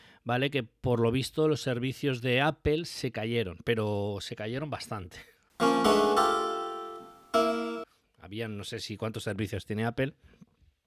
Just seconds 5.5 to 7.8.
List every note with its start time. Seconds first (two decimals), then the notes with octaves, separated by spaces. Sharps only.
5.60 F3 A#3 C#4
5.84 G#3 A3 D4 D#4 B4 F#5
6.17 F4 G4 A4
7.34 A#3 E4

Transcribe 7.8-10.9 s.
Habían, no sé si cuántos servicios tiene Apple,